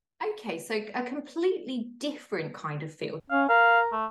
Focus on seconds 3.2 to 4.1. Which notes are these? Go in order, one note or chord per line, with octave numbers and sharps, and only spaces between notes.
C#4 F5
A#4 F5
A3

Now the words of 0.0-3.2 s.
Okay, so a completely different kind of feel.